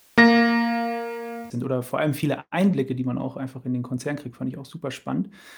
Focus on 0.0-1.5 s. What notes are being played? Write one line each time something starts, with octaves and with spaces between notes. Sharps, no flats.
A#3 A#6